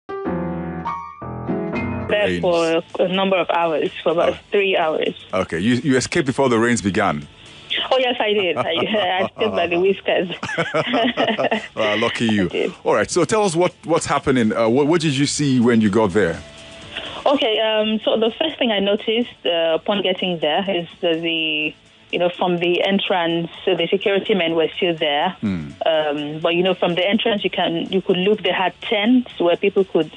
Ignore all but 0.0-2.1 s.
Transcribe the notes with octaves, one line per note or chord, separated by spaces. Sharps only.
G4
E2 F3 F#3
A#5 C#6 D6
E1
E3 F#3 G#3
F#1 C#2 B2 C7 D#7